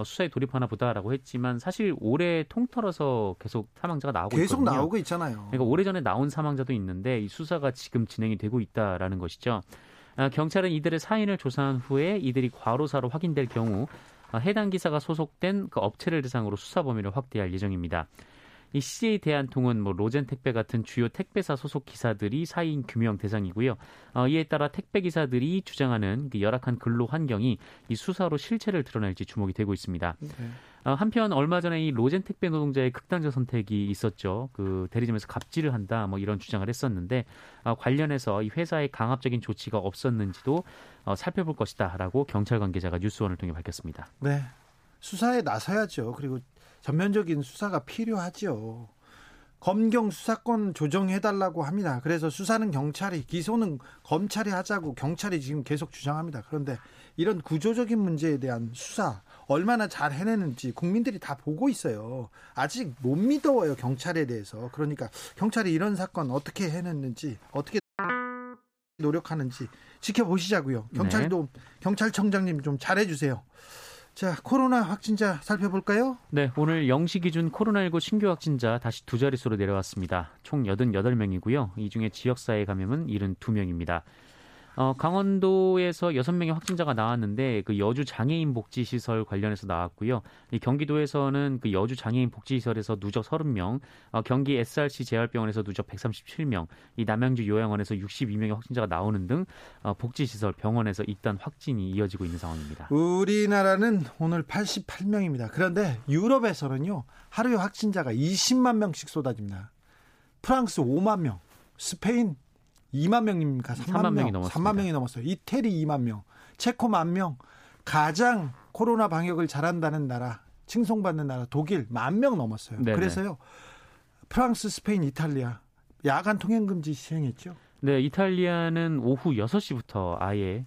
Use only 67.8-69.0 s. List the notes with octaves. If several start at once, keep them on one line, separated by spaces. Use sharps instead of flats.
G3
F3
B3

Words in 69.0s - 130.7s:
노력하는지 지켜보시자고요. 경찰도, 네. 경찰청장님 좀 잘해주세요. 자, 코로나 확진자 살펴볼까요? 네, 오늘 영시 기준 코로나19 신규 확진자 다시 두 자릿수로 내려왔습니다. 총 88명이고요. 이 중에 지역사회 감염은 72명입니다. 어, 강원도에서 여섯 명의 확진자가 나왔는데 그 여주 장애인 복지 시설 관련해서 나왔고요. 이 경기도에서는 그 여주 장애인 복지 시설에서 누적 30명, 어, 경기 SRC 재활병원에서 누적 137명, 이 남양주 요양원에서 62명의 확진자가 나오는 등 어, 복지 시설 병원에서 일단 확진이 이어지고 있는 상황입니다. 우리나라는 오늘 88명입니다. 그런데 유럽에서는요. 하루에 확진자가 20만 명씩 쏟아집니다. 프랑스 5만 명, 스페인 2만 명입니까? 3만, 3만 명이 넘었습니다. 3만 명이 넘었어요. 이태리 2만 명, 체코 만 명. 가장 코로나 방역을 잘한다는 나라, 칭송받는 나라 독일 만명 넘었어요. 네네. 그래서요. 프랑스, 스페인, 이탈리아 야간 통행 금지 시행했죠. 네, 이탈리아는 오후 6시부터 아예